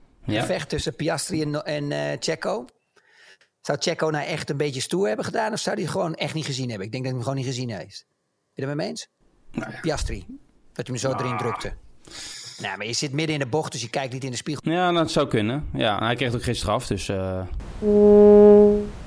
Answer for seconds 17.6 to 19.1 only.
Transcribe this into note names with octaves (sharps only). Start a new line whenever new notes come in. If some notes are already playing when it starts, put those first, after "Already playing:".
G#3